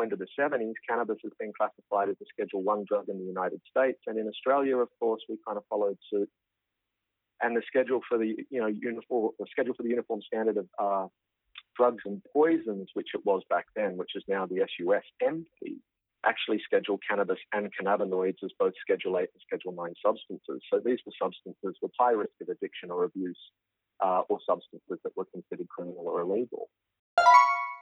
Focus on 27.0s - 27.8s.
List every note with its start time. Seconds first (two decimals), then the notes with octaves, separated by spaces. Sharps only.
27.18 F5
27.26 B5
27.34 C#6